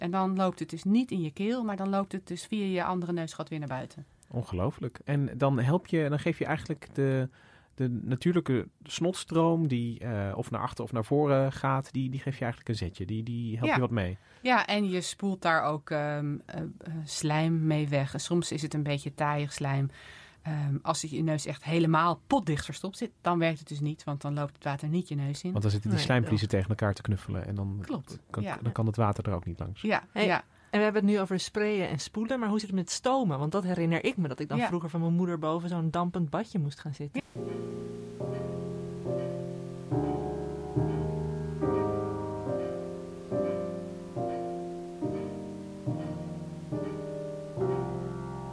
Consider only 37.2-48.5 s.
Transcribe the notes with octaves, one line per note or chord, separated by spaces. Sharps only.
A#2 F3 G#3 C4 G4
F2 C3 F3 G#3
C3 F3 C4 G4 D5
D2 D3 F3 G#3 D#4
D#2 D#3 G#3
G#2 G3 C4 D#4 G4
F3 C4 G4 D5
G2 F3 C4 G4 D5
F3 C4 F4 A#4 D5
G2 D3 G3 A#3 D#4
F2 D#3 A#3
D#3 G3 D4 G#4 D5
C2 C3 F3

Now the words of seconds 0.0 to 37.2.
En dan loopt het dus niet in je keel, maar dan loopt het dus via je andere neusgat weer naar buiten. Ongelooflijk. En dan help je, dan geef je eigenlijk de, de natuurlijke snotstroom die eh, of naar achter of naar voren gaat, die, die geef je eigenlijk een zetje. Die, die helpt Ja. je wat mee. Ja, en je spoelt daar ook ehm, eh, eh, slijm mee weg. En soms is het een beetje taaiig slijm. Ehm, als je je neus echt helemaal potdicht verstopt zit, dan werkt het dus niet, want dan loopt het water niet je neus in. Want dan zitten die Nee, slijmvliezen tegen elkaar te knuffelen en dan Klopt, kan, ja. dan kan het water er ook niet langs. Ja, Hey, ja. En we hebben het nu over sprayen en spoelen, maar hoe zit het met stomen? Want dat herinner ik me, dat ik dan Ja. vroeger van mijn moeder boven zo'n dampend badje moest gaan zitten.